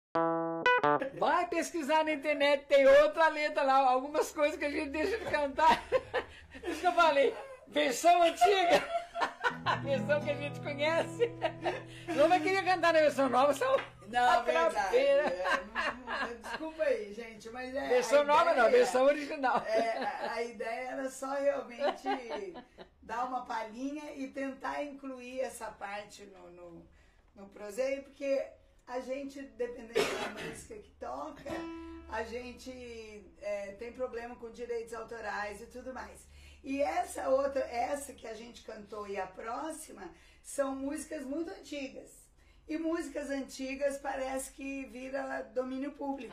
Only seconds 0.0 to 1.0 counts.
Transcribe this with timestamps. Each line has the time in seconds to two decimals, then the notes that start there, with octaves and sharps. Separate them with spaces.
0.15 E3
0.66 B4
0.84 D3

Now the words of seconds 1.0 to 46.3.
Vai pesquisar na internet, tem outra letra lá, algumas coisas que a gente deixa de cantar. Por isso que eu falei, versão antiga, a versão que a gente conhece. Não vai querer cantar na versão nova, são Não, verdade. É, não- não- desculpa aí, gente, mas é. Versão nova não, ideia- versão original. É, a, a ideia era só realmente dar uma palhinha e tentar incluir essa parte no, no, no proseio, porque a gente, dependendo da música que toca, a gente é, tem problema com direitos autorais e tudo mais. E essa outra, essa que a gente cantou e a próxima, são músicas muito antigas. E músicas antigas parece que vira domínio público.